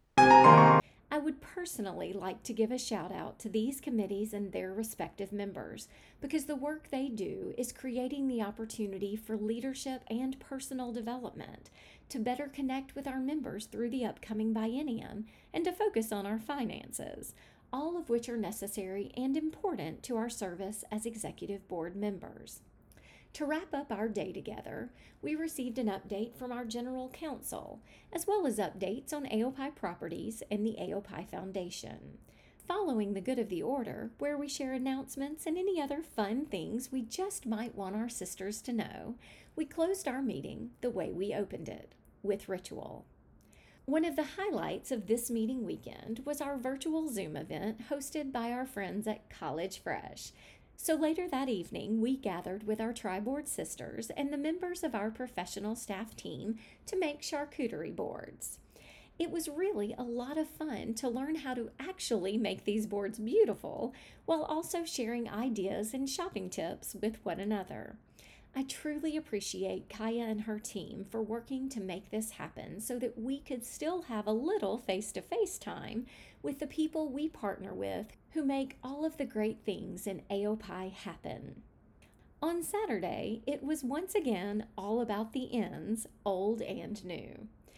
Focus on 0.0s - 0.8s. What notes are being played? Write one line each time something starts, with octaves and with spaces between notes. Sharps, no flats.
C3 G#5
A#5
D#3 A#3 C6
C#6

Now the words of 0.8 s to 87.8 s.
I would personally like to give a shout out to these committees and their respective members because the work they do is creating the opportunity for leadership and personal development to better connect with our members through the upcoming biennium and to focus on our finances, all of which are necessary and important to our service as executive board members. To wrap up our day together, we received an update from our General Counsel, as well as updates on AOPI properties and the AOPI Foundation. Following the good of the order, where we share announcements and any other fun things we just might want our sisters to know, we closed our meeting the way we opened it with ritual. One of the highlights of this meeting weekend was our virtual Zoom event hosted by our friends at College Fresh. So later that evening, we gathered with our tri-board sisters and the members of our professional staff team to make charcuterie boards. It was really a lot of fun to learn how to actually make these boards beautiful while also sharing ideas and shopping tips with one another. I truly appreciate Kaya and her team for working to make this happen so that we could still have a little face to face time with the people we partner with who make all of the great things in AOPI happen. On Saturday, it was once again all about the ends, old and new.